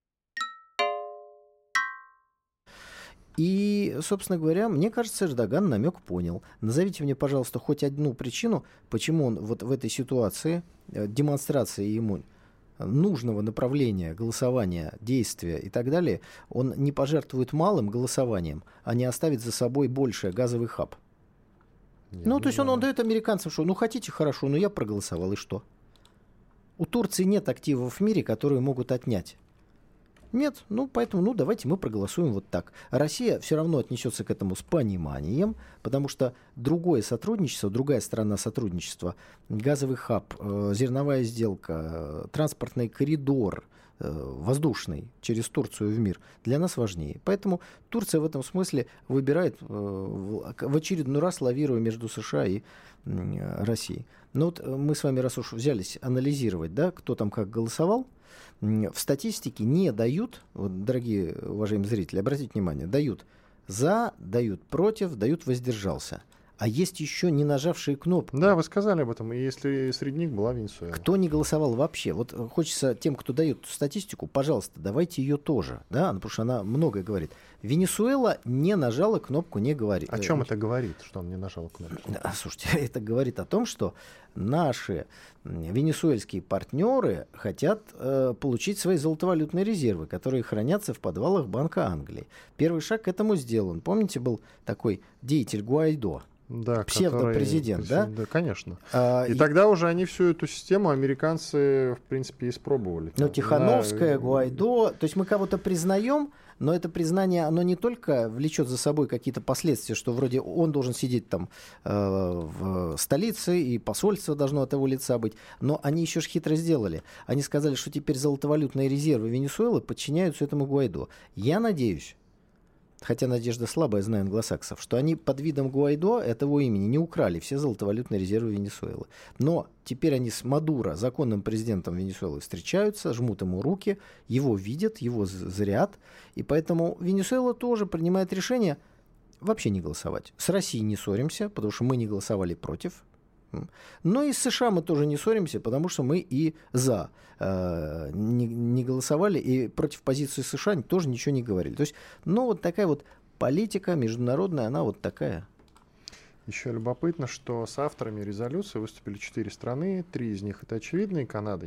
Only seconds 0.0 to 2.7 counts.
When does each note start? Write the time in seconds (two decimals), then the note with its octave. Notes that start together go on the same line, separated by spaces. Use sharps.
0.37 E6 A#6
0.79 G#4 D5 F5 C6 D7
1.75 C6 C#6 E6 G6 A#6 B6